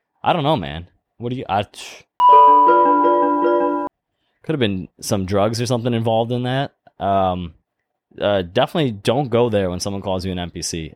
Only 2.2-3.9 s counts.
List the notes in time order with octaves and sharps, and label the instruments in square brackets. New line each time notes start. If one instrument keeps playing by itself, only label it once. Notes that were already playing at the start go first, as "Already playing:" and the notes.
Already playing: [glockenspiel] B5
[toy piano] A4 D5
D4
F4 B4 D5
D4
F4 B4 D5
D4
F4 B4 D5
D4